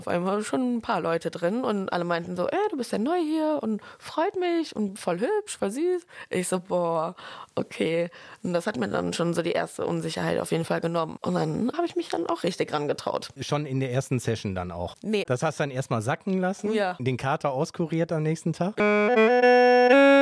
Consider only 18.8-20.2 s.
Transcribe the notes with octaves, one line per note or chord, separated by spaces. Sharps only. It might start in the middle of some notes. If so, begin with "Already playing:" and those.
Already playing: G#3
B3
A3
B3
B3
B3
C#4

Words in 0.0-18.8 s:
auf einmal schon ein paar Leute drin und alle meinten so, ey, du bist ja neu hier und freut mich und voll hübsch, voll süß. Ich so, boah, okay. Und das hat mir dann schon so die erste Unsicherheit auf jeden Fall genommen. Und dann habe ich mich dann auch richtig rangetraut. Schon in der ersten Session dann auch? Nee. Das hast du dann erstmal sacken lassen? Ja. Den Kater auskuriert am nächsten Tag?